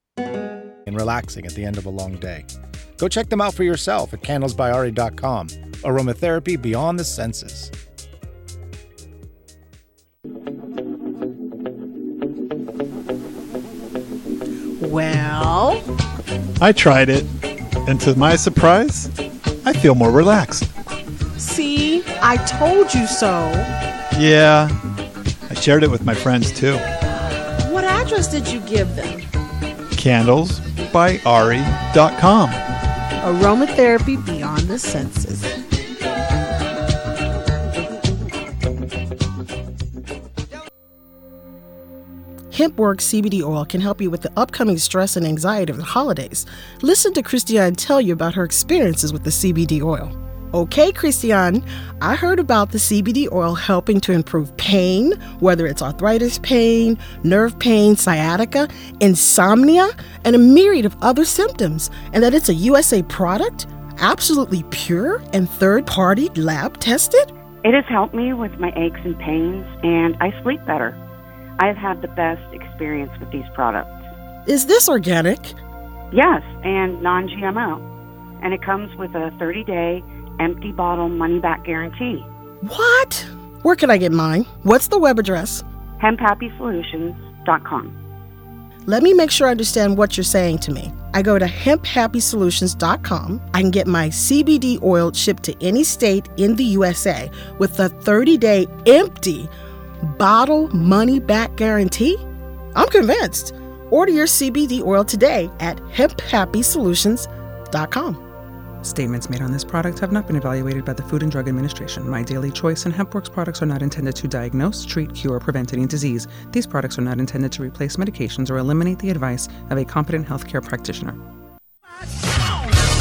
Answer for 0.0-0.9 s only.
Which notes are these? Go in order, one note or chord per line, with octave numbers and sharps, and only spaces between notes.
B3
B2
G#3